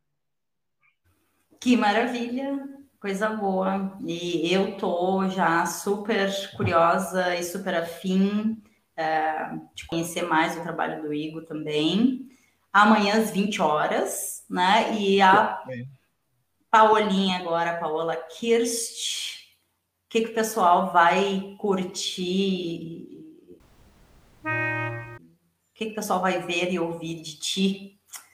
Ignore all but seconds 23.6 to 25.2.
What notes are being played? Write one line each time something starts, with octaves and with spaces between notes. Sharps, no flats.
A#2 D#4